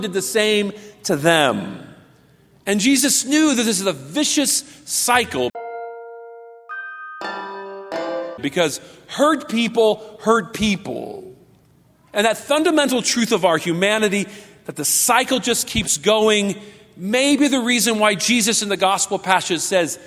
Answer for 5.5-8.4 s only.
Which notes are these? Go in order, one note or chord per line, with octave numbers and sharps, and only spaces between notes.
A#4 F5
D#6 G6
G3 A5
E3 D4 C5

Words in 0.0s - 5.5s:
did the same to them. And Jesus knew that this is a vicious cycle